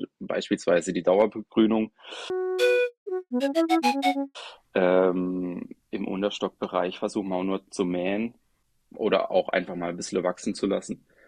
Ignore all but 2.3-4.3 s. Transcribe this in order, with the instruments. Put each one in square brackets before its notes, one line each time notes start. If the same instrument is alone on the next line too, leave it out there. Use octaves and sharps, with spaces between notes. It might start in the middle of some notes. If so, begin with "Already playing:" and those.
Already playing: [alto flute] F#4
[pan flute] B4
[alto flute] G#4
F#4
B3
[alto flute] C#4 [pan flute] C#5
[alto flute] E4 [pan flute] E5
[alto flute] E4 [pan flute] F#5
[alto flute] B3 [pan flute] G#5
[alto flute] C#4
[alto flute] C#4 [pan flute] F#5
[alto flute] C#4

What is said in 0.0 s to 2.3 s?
beispielsweise die Dauerbegrünung